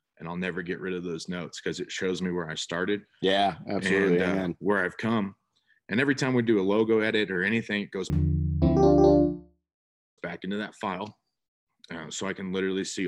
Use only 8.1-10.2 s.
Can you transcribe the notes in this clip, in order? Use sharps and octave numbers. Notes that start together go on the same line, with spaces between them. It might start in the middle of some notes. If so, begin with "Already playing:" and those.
Already playing: E2 D3 F3
D2 D3 F3 C4 E4
G4
D4 F4
G4
D4 F4